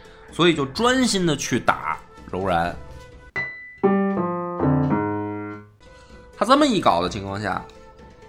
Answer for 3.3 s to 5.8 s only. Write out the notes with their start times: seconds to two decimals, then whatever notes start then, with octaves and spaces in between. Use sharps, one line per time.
3.36 B6
3.83 G3
4.17 F3
4.59 F2 D3
4.90 G#2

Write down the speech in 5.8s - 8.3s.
他这么一搞的情况下，